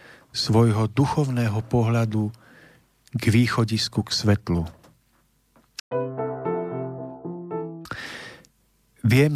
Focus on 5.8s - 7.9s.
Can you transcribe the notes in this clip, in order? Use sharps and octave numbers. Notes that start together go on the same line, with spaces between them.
C3 B4
C2 A4
F3 A4
C3
C2
F3
E3 A4